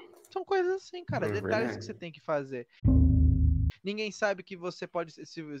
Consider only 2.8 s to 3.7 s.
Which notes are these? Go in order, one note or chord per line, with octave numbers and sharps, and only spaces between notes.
D1 G#1 D#2 C4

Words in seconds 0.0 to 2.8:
São coisas assim, cara, É detalhes verdade. que você tem que fazer.